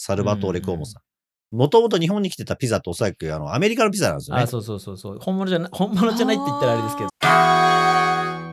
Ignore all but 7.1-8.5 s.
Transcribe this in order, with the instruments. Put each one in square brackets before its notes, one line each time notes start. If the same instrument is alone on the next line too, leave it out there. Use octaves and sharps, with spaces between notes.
[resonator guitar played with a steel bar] E2 [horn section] F#4 G#4 [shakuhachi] F#5 [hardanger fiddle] G5 C#6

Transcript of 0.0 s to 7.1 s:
サルバトーレクオモさん。もともと日本に来てたピザっておそらく、あの、アメリカのピザなんですよね。あそうそうそうそう。本物じゃない、本物じゃないって言ったらあれですけど。